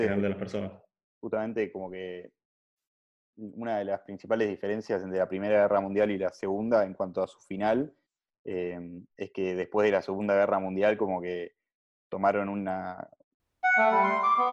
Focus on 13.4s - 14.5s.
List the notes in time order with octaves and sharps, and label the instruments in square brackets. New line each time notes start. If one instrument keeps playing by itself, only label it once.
[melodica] F#5
A3
G3
C6
D6
B3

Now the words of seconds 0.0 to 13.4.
El general de las personas justamente como que una de las principales diferencias entre la Primera Guerra Mundial y la Segunda en cuanto a su final em, es que después de la Segunda Guerra Mundial como que tomaron una,